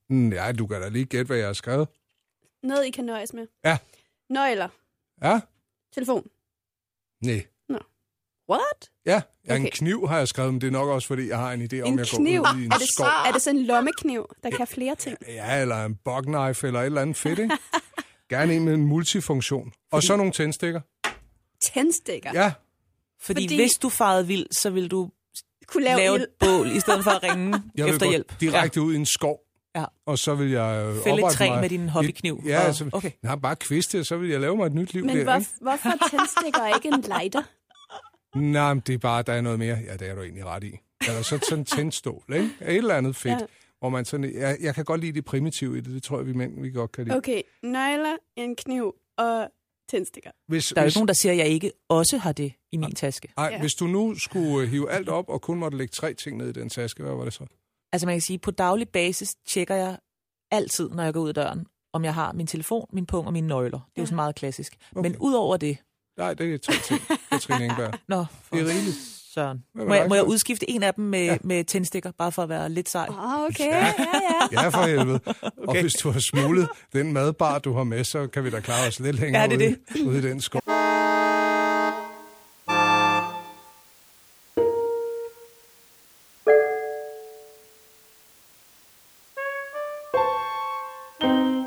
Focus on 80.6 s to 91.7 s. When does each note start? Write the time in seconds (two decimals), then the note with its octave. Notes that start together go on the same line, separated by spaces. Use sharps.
80.68 A3 D#4 G#4
82.68 G#2 F3 A5 D6
84.57 A#4
86.47 A4 D5 F#5
89.37 C#5
89.74 D5
90.14 C5 A5 C#6
91.21 C4 D#4 G7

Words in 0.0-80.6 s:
Mm, Ja, du kan da lige gætte, hvad jeg har skrevet. Noget, I kan nøjes med. Ja. Nøgler. Ja? Telefon. Nej. What? Ja, ja en Okay. kniv har jeg skrevet, men det er nok også, fordi jeg har en idé om, En jeg kniv? går ud i en Er det, skov. er det sådan en lommekniv, der kan flere ting? Ja, eller en bugknife, eller et eller andet fedt, ikke? Gerne en med en multifunktion. Og så nogle tændstikker. Tændstikker. Ja, Fordi, Fordi- hvis du farede vild, så vil du Kunne lave, lave ild. et bål, i stedet for at ringe jeg vil efter gå hjælp. direkte ud i en skov. Ja. Og så vil jeg øh, Fælde et oprette træ mig med din hobbykniv, Et, ja, og- altså, okay. har bare kviste, og så vil jeg lave mig et nyt liv Men der, hvor, ikke? hvorfor tændstikker ikke en lighter? Nej, men det er bare, der er noget mere. Ja, det er du egentlig ret i. Eller så sådan en tændstål, ikke? Et eller andet fedt. Ja. Ja. Hvor man sådan, jeg, jeg kan godt lide det primitive i det. Det tror jeg, vi mænd vi godt kan lide. Okay, nøgler, en kniv og tændstikker. Hvis, Der er jo hvis, nogen, der siger, at jeg ikke også har det i min taske. ej, Ja. hvis du nu skulle øh, hive alt op, og kun måtte lægge tre ting ned i den taske, hvad var det så? Altså man kan sige, på daglig basis tjekker jeg altid, når jeg går ud af døren, om jeg har min telefon, min pung og mine nøgler. Det er jo sådan meget klassisk. Okay. Men ud over det, Nej, det er tre ting, Katrine Engberg. nå, for Det er rigeligt. Søren. Må jeg, må jeg udskifte en af dem med, ja. med tændstikker, bare for at være lidt sej? Åh, oh, okay, ja, ja. Ja, for helvede. okay. Og hvis du har smuglet den madbar, du har med, så kan vi da klare os lidt længere Ja, det ude, ude i den skov.